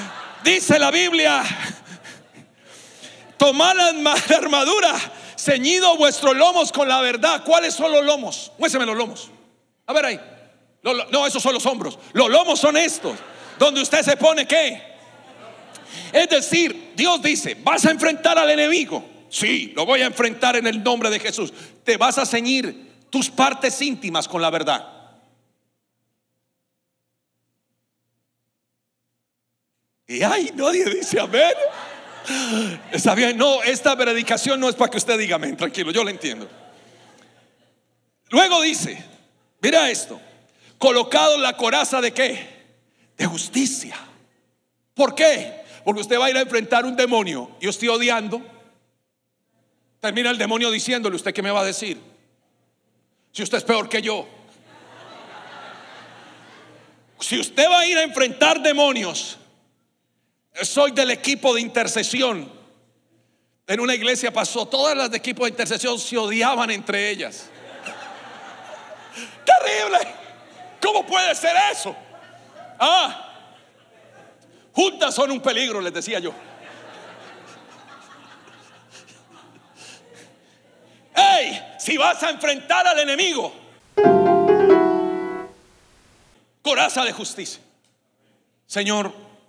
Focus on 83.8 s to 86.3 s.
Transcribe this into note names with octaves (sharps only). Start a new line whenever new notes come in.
G#4
G2 D3 F#3 A3 F4 G4
F4 G4
F#4 G#4
G4
E4 F#4